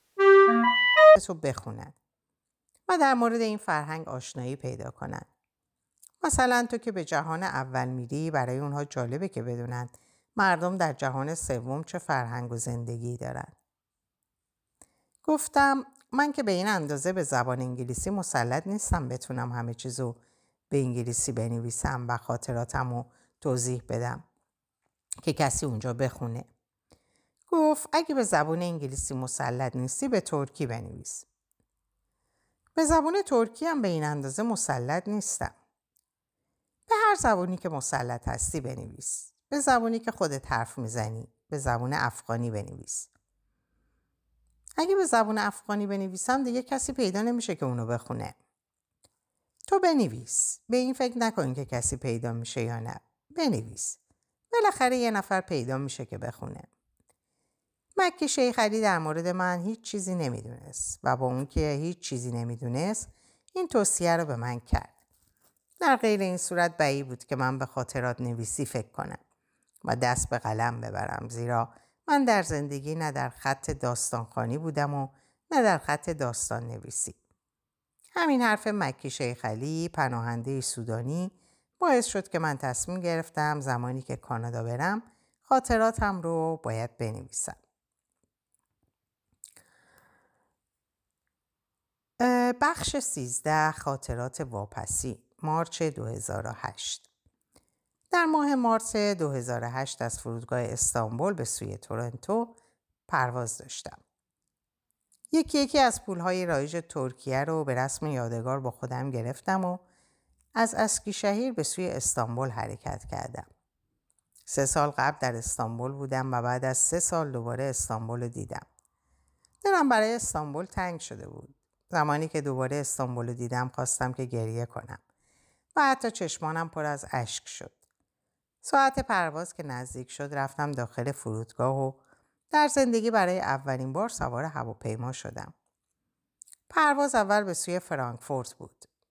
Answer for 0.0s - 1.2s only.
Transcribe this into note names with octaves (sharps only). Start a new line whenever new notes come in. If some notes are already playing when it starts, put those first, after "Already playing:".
G4
A#3
B5
D#5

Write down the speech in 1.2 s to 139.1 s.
تو بخونن و در مورد این فرهنگ آشنایی پیدا کنن. مثلا تو که به جهان اول میری برای اونها جالبه که بدونن مردم در جهان سوم چه فرهنگ و زندگی دارن. گفتم من که به این اندازه به زبان انگلیسی مسلط نیستم بتونم همه چیزو به انگلیسی بنویسم و خاطراتم رو توضیح بدم که کسی اونجا بخونه. گفت اگه به زبان انگلیسی مسلط نیستی به ترکی بنویس. به زبان ترکی هم به این اندازه مسلط نیستم. به هر زبانی که مسلط هستی بنویس. به زبانی که خودت حرف می‌زنی. به زبان افغانی بنویس. اگه به زبان افغانی بنویسم دیگه کسی پیدا نمیشه که اونو بخونه. تو بنویس. به این فکر نکن که کسی پیدا میشه یا نه. بنویس. بالاخره یه نفر پیدا میشه که بخونه. مکی شیخ علی در مورد من هیچ چیزی نمی‌دونست و با اون که هیچ چیزی نمی‌دونست این توصیه رو به من کرد. در غیر این صورت بعید بود که من به خاطرات نویسی فکر کنم و دست به قلم ببرم زیرا من در زندگی نه در خط داستانخانی بودم و نه در خط داستان نویسی. همین حرف مکی شیخ علی پناهنده سودانی باعث شد که من تصمیم گرفتم زمانی که کانادا برم خاطراتم رو باید بنویسم. بخش 13 خاطرات واپسی مارچ 2008 در ماه مارس 2008 از فرودگاه استانبول به سوی تورنتو پرواز داشتم. یکی یکی از پولهای رایج ترکیه رو به رسم یادگار با خودم گرفتم و از اسکی شهیر به سوی استانبول حرکت کردم. سه سال قبل در استانبول بودم و بعد از سه سال دوباره استانبول دیدم. دلم برای استانبول تنگ شده بود. زمانی که دوباره استانبول دیدم خواستم که گریه کنم و حتی چشمانم پر از اشک شد. ساعت پرواز که نزدیک شد رفتم داخل فرودگاه و در زندگی برای اولین بار سوار هواپیما شدم. پرواز اول به سوی فرانکفورت بود.